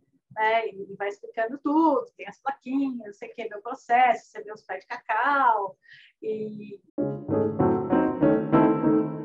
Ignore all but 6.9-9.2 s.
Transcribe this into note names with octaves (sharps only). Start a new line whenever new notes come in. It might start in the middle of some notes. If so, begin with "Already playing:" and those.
C#3 G#3 C#4
G#2 D#3 A3 C#4 G#4
A2 F#3 C4 F#4 A4
F#3 C4 D#4
D#3 A3 C#4
D#3 A3 C4 E4 A4
D#3 A3 C4 D#4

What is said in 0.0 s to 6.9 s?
né? E vai explicando tudo, tem as plaquinhas, você quer ver o processo, você vê os pés de cacau, e